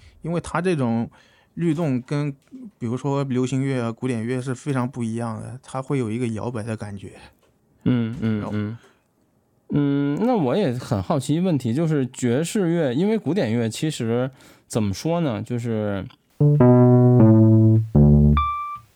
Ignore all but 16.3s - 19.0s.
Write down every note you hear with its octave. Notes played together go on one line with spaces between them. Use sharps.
D3
B2
A2
D2
D6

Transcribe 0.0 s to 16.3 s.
因为它这种律动跟比如说流行乐啊、古典乐是非常不一样的，它会有一个摇摆的感觉。嗯嗯嗯嗯，那我也很好奇一问题，就是爵士乐，因为古典乐其实怎么说呢，就是